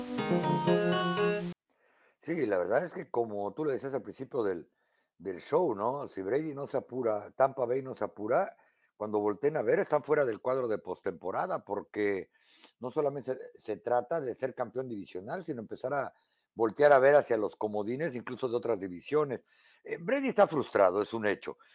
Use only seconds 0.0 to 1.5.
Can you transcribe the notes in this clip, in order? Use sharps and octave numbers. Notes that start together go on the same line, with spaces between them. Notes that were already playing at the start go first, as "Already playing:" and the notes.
Already playing: B3 D4
D#3 G#3
F3
D3 D#4
F3 G#3
F#4
G#3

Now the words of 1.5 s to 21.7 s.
Sí, la verdad es que como tú le decías al principio del, del show, ¿no? Si Brady no se apura, Tampa Bay no se apura, cuando volteen a ver, están fuera del cuadro de postemporada, porque no solamente se, se, trata de ser campeón divisional, sino empezar a voltear a ver hacia los comodines, incluso de otras divisiones. Eh, Brady está frustrado, es un hecho.